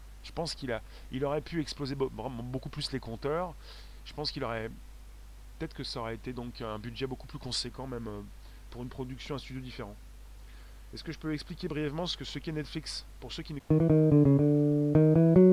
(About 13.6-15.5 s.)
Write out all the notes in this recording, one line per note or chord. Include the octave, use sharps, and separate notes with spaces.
D#3
E3
D#3
D3
C#3
D3
D#3
E3
F#3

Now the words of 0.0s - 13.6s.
Je pense qu'il a, il aurait pu exploser beaucoup plus les compteurs. Je pense qu'il aurait, peut-être que ça aurait été donc un budget beaucoup plus conséquent même euh, pour une production, un studio différent. Est-ce que je peux expliquer brièvement ce que ce qu'est Netflix pour ceux qui ne